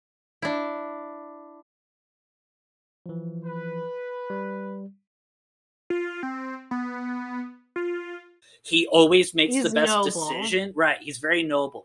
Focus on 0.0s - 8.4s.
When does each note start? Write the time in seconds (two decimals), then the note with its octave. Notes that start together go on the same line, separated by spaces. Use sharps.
0.42 D4 E4
3.06 E3 F3
3.45 B4
4.30 G3
5.90 F4
6.23 C4
6.71 B3
7.76 F4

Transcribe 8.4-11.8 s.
he always makes He's the best noble. decision. Right, he's very noble.